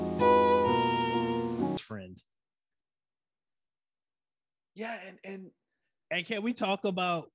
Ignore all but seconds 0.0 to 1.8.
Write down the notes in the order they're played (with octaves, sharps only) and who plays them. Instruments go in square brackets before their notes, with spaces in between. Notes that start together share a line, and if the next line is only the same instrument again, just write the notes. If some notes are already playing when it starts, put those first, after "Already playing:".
Already playing: [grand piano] F2 F3 G#3 D#4 F#4
[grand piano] F2 F3 G#3 D#4 F#4 [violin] B4
[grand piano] B2 A#3 F4 [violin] A#4
[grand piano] B2 A#3 F4
D#3 F#3 C#4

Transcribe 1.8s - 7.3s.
friend. Yeah, and and and can we talk about